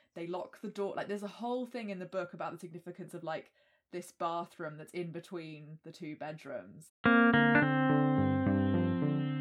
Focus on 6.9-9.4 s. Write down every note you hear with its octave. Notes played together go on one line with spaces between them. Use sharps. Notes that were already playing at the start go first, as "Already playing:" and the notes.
A#3 C4
D3 A#3
D4
D3 C4
D3
G2
G2
F3
D3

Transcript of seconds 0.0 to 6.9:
they lock the door. Like there's a whole thing in the book about the significance of like this bathroom that's in between the two bedrooms.